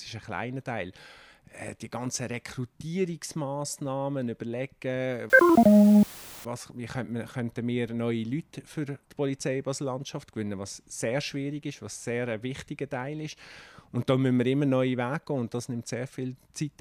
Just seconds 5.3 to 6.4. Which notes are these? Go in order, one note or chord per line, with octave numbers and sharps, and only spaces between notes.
C5
F4
E4
A#3
G#3